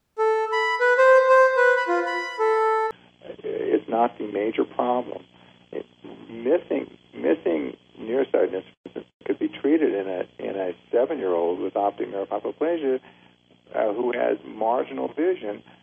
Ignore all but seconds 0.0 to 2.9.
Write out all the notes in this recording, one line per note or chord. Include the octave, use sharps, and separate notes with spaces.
A4
B5
B4
C5
C5
B4
B5
F4
B5
A4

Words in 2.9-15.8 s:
it's not the major problem. It, missing missing nearsightedness could be treated in a in a seven year old with optic nerve hypoplasia uh, who has marginal vision